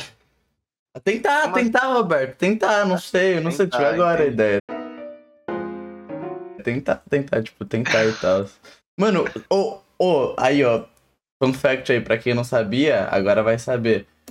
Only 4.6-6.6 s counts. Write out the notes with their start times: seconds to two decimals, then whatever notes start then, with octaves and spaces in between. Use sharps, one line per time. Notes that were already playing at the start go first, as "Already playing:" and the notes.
4.69 B3 D#4 A#4 E5
4.98 D5
5.48 F2 F3 G#3 F4 C5 F#6
6.09 D#3 C#4
6.21 F#3 F4 F#4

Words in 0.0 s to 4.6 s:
tentar, Como assim? tentar, Roberto. Tentar, não sei. Eu não sei, tive agora a ideia.